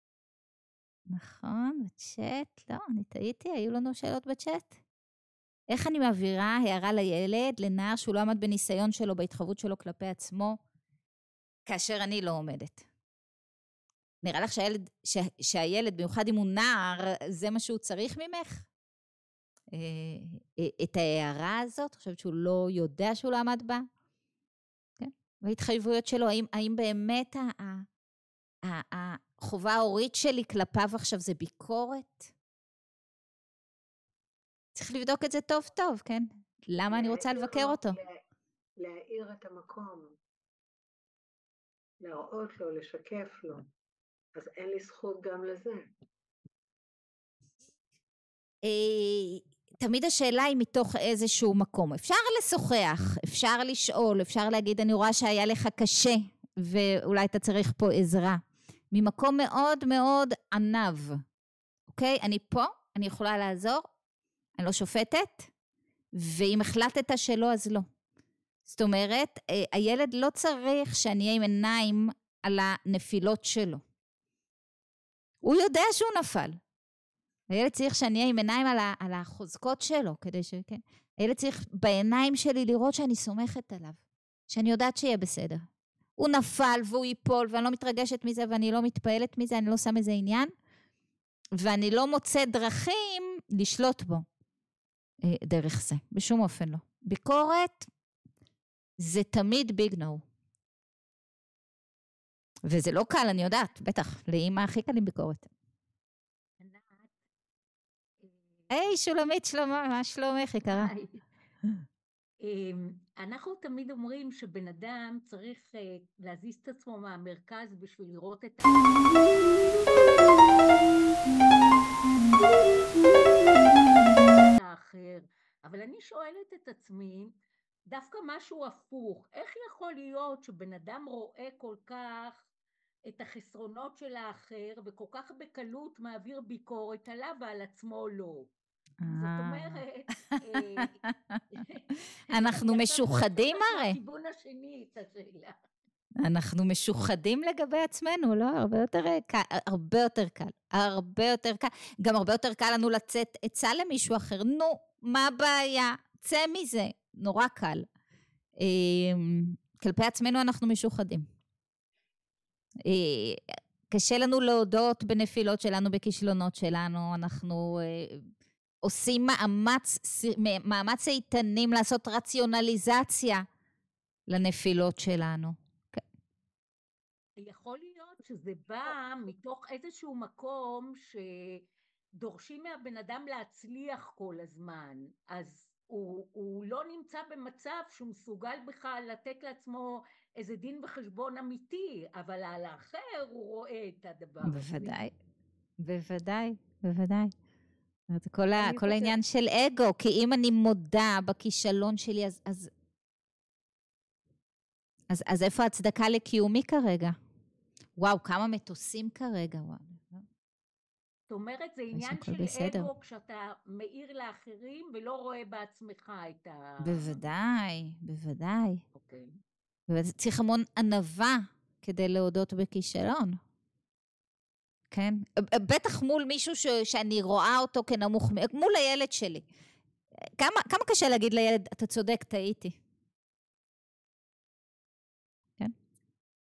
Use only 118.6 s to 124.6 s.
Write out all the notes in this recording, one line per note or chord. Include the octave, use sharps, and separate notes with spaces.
C#4 C6
C6
C4 C#6
C#4 C#6
C#6
E4
E5
G4
F4
G4
G#4
G#4 C#5
C5
G4 C#5
F4 E5
C6
E4 A#5
G5
E5
F5
E4
C4
G5
G#5
A#5
C6
C4
A#3
C#6
G#4 F5
A#4 E5
G4
E4
C5
G4 C#5
G4 E5
F4
F5
C4 E5
G5
C#4
G#5
C4 G5
F5
A#3 E5
A#3 C#5
E5
F5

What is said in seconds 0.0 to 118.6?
נכון, בצ'אט. לא, אני טעיתי, היו לנו שאלות בצ'אט. איך אני מעבירה הערה לילד, לנער שהוא לא עמד בניסיון שלו, בהתחייבות שלו כלפי עצמו, כאשר אני לא עומדת? נראה לך שהילד, ש, שהילד, במיוחד אם הוא נער, זה מה שהוא צריך ממך? אה, אה, את ההערה הזאת? חושבת שהוא לא יודע שהוא לא עמד בה? כן? וההתחייבויות שלו, האם, האם באמת החובה ההורית שלי כלפיו עכשיו זה ביקורת? צריך לבדוק את זה טוב טוב, כן? למה אני רוצה לבקר אותו? להאיר את המקום, להראות לו, לשקף לו. אז אין לי זכות גם לזה. אה, תמיד השאלה היא מתוך איזשהו מקום. אפשר לשוחח, אפשר לשאול, אפשר להגיד, אני רואה שהיה לך קשה ואולי אתה צריך פה עזרה. ממקום מאוד מאוד ענב, אוקיי? אני פה, אני יכולה לעזור, אני לא שופטת, ואם החלטת שלא, אז לא. זאת אומרת, אה, הילד לא צריך שאני אהיה עם עיניים על הנפילות שלו. הוא יודע שהוא נפל. הילד צריך שאני אהיה עם עיניים על, ה, על החוזקות שלו, כדי ש... כן. הילד צריך בעיניים שלי לראות שאני סומכת עליו, שאני יודעת שיהיה בסדר. הוא נפל והוא ייפול, ואני לא מתרגשת מזה ואני לא מתפעלת מזה, אני לא שם איזה עניין. ואני לא מוצא דרכים לשלוט בו אה, דרך זה, בשום אופן לא. ביקורת זה תמיד ביג נו. וזה לא קל, אני יודעת, בטח, לאימא הכי קל עם ביקורת. היי, שולמית שלמה, מה שלומך, יקרה? אמ, אנחנו תמיד אומרים שבן אדם צריך אה, להזיז את עצמו מהמרכז בשביל לראות את